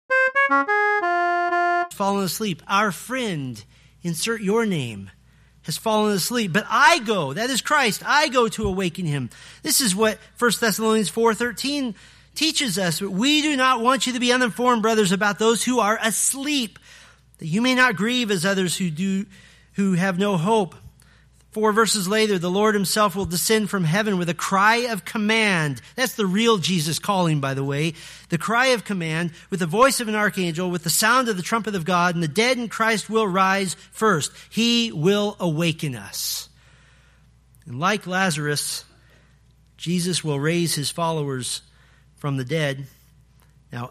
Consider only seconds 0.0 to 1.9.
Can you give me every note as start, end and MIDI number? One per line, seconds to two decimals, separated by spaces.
0.10 0.27 72
0.35 0.46 73
0.50 0.61 61
0.68 0.99 68
1.02 1.48 65
1.51 1.82 65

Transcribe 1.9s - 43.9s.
fallen asleep. Our friend, insert your name, has fallen asleep. But I go, that is Christ, I go to awaken him. This is what 1 Thessalonians 4.13 teaches us. We do not want you to be uninformed, brothers, about those who are asleep, that you may not grieve as others who do, who have no hope. Four verses later, the Lord himself will descend from heaven with a cry of command. That's the real Jesus calling, by the way. The cry of command with the voice of an archangel, with the sound of the trumpet of God, and the dead in Christ will rise first. He will awaken us. And like Lazarus, Jesus will raise his followers from the dead. Now,